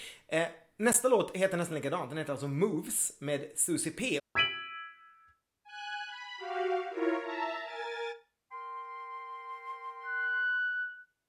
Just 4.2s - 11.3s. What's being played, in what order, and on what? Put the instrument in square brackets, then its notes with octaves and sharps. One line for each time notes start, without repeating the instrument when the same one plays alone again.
[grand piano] E6 G#6 B6 D7 D#7 F#7
[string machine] G#5 F#6
B5
F#4 G4 F5
E4 F4 A#4 C#5
E5 A5 A#5
A#4 G#5 A6
[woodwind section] A#4 G5 C6
[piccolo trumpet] F#6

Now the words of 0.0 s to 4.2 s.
Eh, Nästa låt heter nästan likadant. Den heter alltså Moves med Susie P.